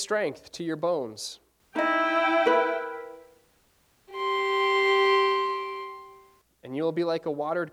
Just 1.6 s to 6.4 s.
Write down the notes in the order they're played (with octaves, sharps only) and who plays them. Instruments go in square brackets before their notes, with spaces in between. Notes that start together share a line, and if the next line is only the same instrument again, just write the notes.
[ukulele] D#4 D#5 [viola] E4 G5
[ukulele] A#4 B4
[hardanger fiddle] G4 C6